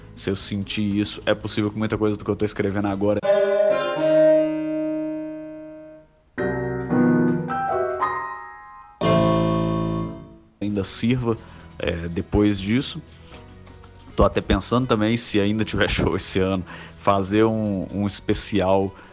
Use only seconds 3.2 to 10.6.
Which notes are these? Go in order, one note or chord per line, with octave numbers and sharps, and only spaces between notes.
G3 G#3 D5
C4 F4
D#3 D#4
C2 F#3 G6 A#6
B2 D#3 F3 B3
G5 E6 G6
F#4 G4 B4 D#5 E5 F#5
G#5 A#5 C6 D#6 A#6
A1 A3 C5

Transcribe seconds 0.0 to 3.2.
se eu sentir isso, é possível que muita coisa do que eu estou escrevendo agora